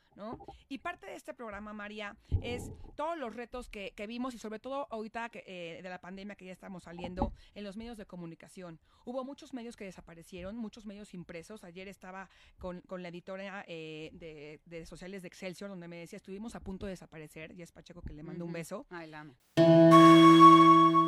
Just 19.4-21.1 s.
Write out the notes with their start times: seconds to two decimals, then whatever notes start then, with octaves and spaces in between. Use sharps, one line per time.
19.57 E3
19.92 C#6